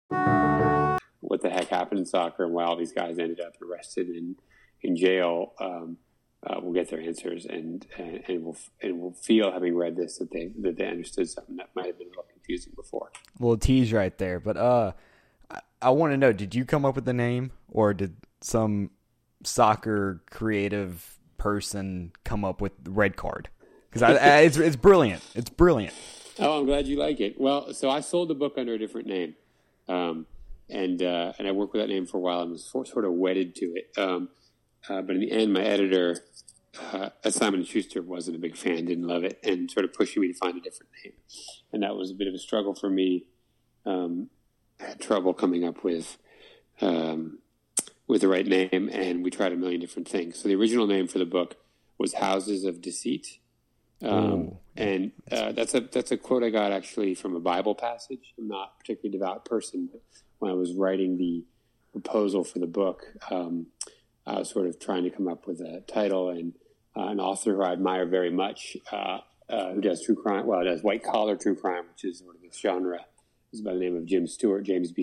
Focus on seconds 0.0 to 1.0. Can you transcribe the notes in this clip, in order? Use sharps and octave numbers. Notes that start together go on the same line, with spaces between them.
D3 F#4
D2
A3
D2 F#4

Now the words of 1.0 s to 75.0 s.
what the heck happened in soccer and why all these guys ended up arrested in in jail um, uh, will get their answers and and, and will and will feel having read this that they that they understood something that might have been a little confusing before. A little tease right there. But uh, I, I want to know: Did you come up with the name, or did some soccer creative person come up with red card? Because I, I, it's it's brilliant. It's brilliant. Oh, I'm glad you like it. Well, so I sold the book under a different name, um, and uh, and I worked with that name for a while and was for, sort of wedded to it. Um, uh, but in the end, my editor, uh, Simon Schuster, wasn't a big fan, didn't love it, and sort of pushing me to find a different name. And that was a bit of a struggle for me. Um, I had trouble coming up with um, with the right name, and we tried a million different things. So the original name for the book was Houses of Deceit. Um, and uh, that's a that's a quote I got actually from a Bible passage. I'm not a particularly devout person, but when I was writing the proposal for the book, um, I was sort of trying to come up with a title and uh, an author who I admire very much, uh, uh, who does true crime, well, it does white collar true crime, which is sort of this genre, is by the name of Jim Stewart, James B.